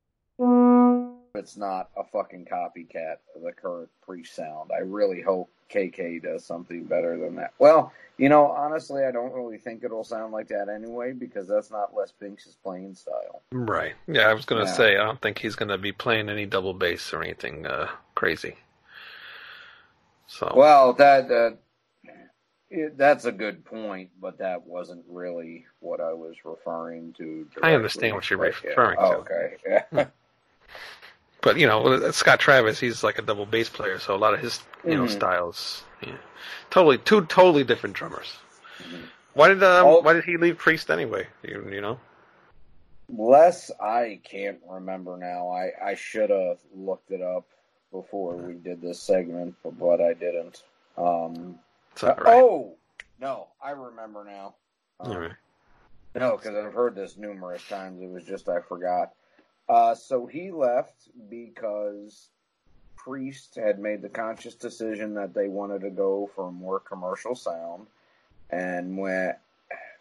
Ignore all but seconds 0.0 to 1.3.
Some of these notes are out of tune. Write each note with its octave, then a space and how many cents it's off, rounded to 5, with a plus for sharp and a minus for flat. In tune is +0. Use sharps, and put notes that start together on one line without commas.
B3 -15